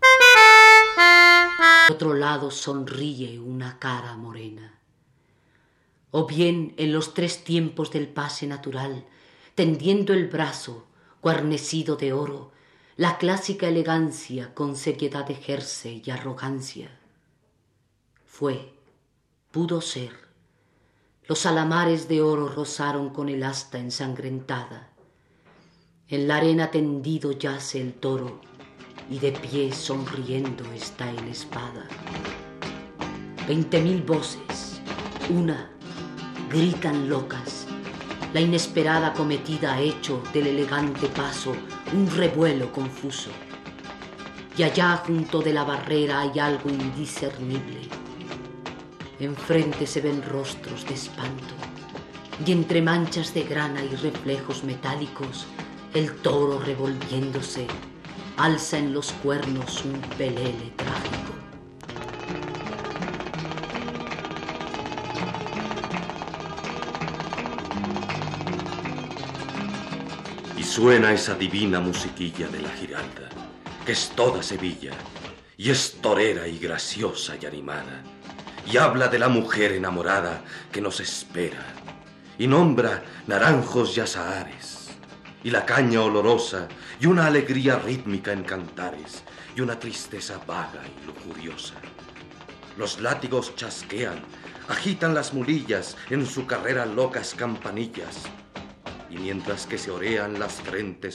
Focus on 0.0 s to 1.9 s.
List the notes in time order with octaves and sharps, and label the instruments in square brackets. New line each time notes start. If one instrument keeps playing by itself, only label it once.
[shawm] C5
B4
A4
F4
E4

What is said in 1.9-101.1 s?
otro lado sonríe una cara morena. O bien en los tres tiempos del pase natural, tendiendo el brazo, guarnecido de oro, la clásica elegancia con seriedad ejerce y arrogancia. Fue, pudo ser, los alamares de oro rozaron con el asta ensangrentada. En la arena tendido yace el toro, y de pie sonriendo está en espada. Veinte mil voces, una, gritan locas. La inesperada cometida ha hecho del elegante paso un revuelo confuso. Y allá junto de la barrera hay algo indiscernible. Enfrente se ven rostros de espanto, y entre manchas de grana y reflejos metálicos, el toro revolviéndose alza en los cuernos un pelele trágico. Y suena esa divina musiquilla de la giralda, que es toda Sevilla, y es torera y graciosa y animada, y habla de la mujer enamorada que nos espera, y nombra naranjos y azahares y la caña olorosa, y una alegría rítmica en cantares, y una tristeza vaga y lujuriosa. Los látigos chasquean, agitan las mulillas en su carrera locas campanillas, y mientras que se orean las frentes